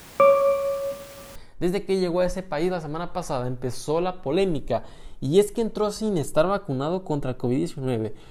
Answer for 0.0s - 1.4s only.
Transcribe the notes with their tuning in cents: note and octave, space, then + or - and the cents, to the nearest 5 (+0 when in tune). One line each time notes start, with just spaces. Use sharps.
C#5 +0 D6 +0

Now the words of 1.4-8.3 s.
Desde que llegó a ese país la semana pasada empezó la polémica y es que entró sin estar vacunado contra el COVID-19